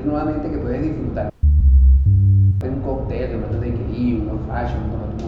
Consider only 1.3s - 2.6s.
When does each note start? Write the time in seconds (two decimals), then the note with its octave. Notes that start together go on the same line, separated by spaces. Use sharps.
1.43 D2
1.60 C2
2.06 G2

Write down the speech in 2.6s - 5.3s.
de un cóctel, de un de un un fashion, un